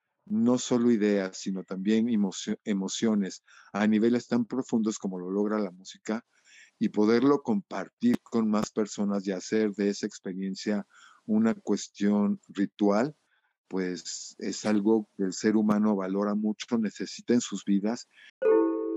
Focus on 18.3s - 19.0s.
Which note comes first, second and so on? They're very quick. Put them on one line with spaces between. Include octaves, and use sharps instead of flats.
C5 A4 G4 E4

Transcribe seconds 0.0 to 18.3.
no solo ideas, sino también emociones a niveles tan profundos como lo logra la música y poderlo compartir con más personas y hacer de esa experiencia una cuestión ritual, pues es algo que el ser humano valora mucho, necesita en sus vidas